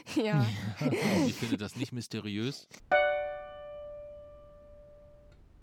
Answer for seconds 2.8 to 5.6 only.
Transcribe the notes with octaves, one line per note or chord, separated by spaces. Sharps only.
D5 F#5